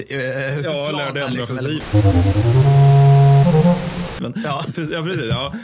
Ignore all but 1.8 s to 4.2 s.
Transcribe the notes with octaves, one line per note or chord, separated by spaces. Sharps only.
G#2
G2
F2
G2
G#2
A#2
C3
C#3
F3
D#3
F3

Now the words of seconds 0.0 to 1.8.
Eh, Ja, här, ändra liksom,